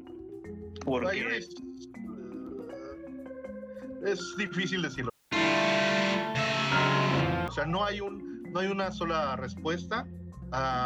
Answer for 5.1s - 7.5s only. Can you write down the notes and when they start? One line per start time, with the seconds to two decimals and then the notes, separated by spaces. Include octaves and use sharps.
5.32 D3 G3 A3 E4 F4
6.35 C#3 E5
6.71 F#3 G#3 D4 A#5 F6
7.11 A1 F2 F3